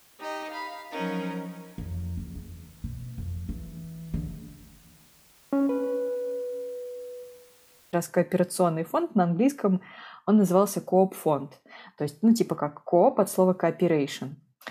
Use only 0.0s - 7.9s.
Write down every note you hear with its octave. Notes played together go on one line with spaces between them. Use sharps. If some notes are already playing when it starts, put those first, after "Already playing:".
D#4 G4 D#5
F5 B5
F3 F#3 C#4 D#4 A#4
F2
F#1
E2
B2
F2
E3
D3
C#4
B4